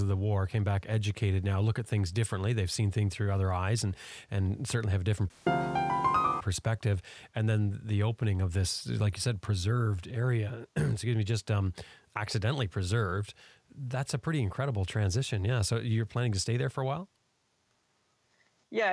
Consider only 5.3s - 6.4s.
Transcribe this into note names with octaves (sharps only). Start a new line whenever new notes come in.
D2 C3 F3 F5
G5
B5
C6
D#6
D6